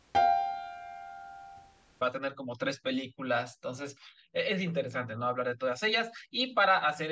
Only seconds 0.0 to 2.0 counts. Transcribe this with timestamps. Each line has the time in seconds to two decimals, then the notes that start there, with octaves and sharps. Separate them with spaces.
0.15 F5 G5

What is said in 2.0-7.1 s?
va a tener como tres películas, entonces e- es interesante, ¿no? Hablar de todas ellas. Y para hacer